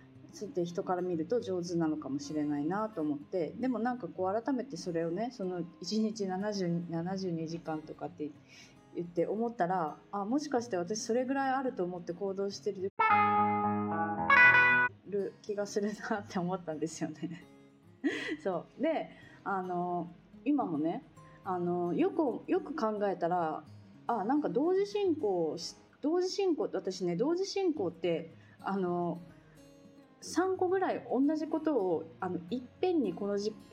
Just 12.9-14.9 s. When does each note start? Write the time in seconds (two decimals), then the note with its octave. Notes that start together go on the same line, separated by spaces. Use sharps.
12.99 A4
13.10 G#2 G#4
13.38 G#2
13.64 G#2
13.91 E3
14.18 E2
14.30 C#5
14.37 B4
14.45 B2
14.54 B4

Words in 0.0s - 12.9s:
つって人から見ると上手なのかもしれないなと思ってでもなんかこう改めてそれをねその1日70 72時間とかって 言って思ったらあもしかして私それぐらいあると思って行動して